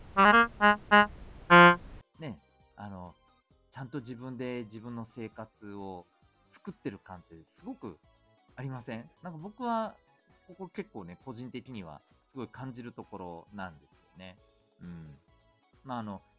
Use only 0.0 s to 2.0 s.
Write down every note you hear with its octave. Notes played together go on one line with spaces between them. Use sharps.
G3
G#3
A#3
G#3
G#3
F3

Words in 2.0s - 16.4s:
う、ね、あの、ちゃんと自分で自分の生活を作ってる感ってすごくありません？なんか僕は、ここ結構ね、個人的にはすごい感じるところなんですよね。うん。まああの、